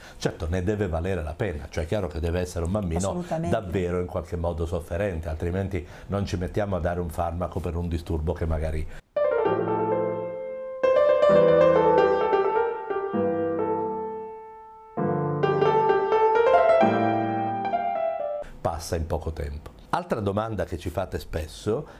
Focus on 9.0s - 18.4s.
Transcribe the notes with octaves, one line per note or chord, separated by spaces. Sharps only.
D5
C5
A#4
A4
A2 F3 A3 G4
A4
A4
C5
C5
D5
C5
D5
E2 E3 G3
C5
D5
C5
A4
G4
A4
G4
A4
A#4
G4
G2 E3 A#3
A4
G2 D3 F3 A#3
G4
G4
A4
G4
A4
A#4
C5
F5
E5
E5
A2 G3 A#3 G5
G5
F5
E5
D5